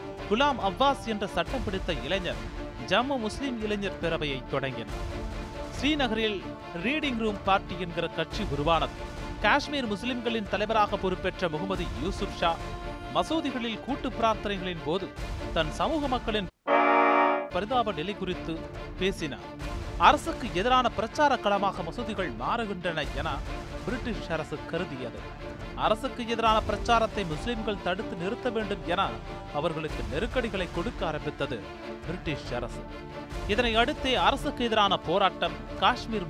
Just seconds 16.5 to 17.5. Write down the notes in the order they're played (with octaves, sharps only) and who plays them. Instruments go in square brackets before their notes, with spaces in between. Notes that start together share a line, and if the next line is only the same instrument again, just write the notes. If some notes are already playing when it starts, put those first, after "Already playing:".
[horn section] F#2 F#3 A#3 D4 G#4 A#4